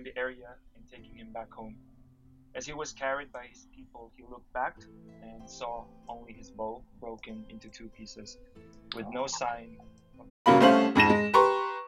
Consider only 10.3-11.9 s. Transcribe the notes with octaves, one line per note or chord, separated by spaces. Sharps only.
G1 C#3 F#3 A#3 B5
C2 A3 C#4 C5 F5 F#7
F2 G#2 A#6 E7
G#3
G4 B4 A#5 C6 C#6